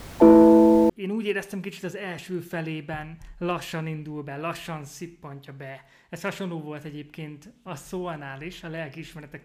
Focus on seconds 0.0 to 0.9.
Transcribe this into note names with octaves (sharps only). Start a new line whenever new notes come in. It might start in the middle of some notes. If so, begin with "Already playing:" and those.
A3 E4 B4 E5 A5